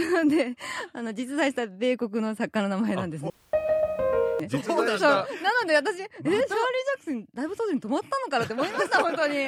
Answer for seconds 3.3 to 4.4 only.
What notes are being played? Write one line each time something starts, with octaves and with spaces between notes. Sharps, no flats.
D#5
D#5
D#5
C5
A#4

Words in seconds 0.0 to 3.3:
ン。であの実在した米国の作家の名前なんですね。